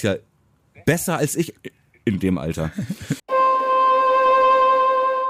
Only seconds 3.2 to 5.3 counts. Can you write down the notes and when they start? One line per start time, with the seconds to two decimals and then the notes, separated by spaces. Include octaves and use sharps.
3.31 C5
3.67 C5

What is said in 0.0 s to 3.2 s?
ja besser als ich in dem Alter.